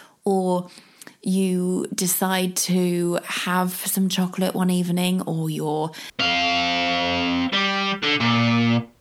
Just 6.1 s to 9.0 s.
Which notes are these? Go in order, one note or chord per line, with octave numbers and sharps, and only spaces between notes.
C4 F5
G3
D3
A#2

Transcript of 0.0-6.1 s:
or you decide to have some chocolate one evening, or your